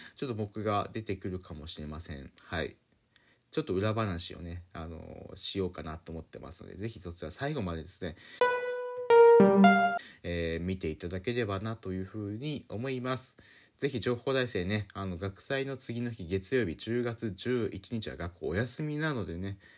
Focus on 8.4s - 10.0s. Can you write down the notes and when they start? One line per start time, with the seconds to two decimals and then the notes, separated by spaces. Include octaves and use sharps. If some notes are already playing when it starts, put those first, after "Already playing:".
8.41 B4
9.10 A#4
9.40 G3
9.64 F5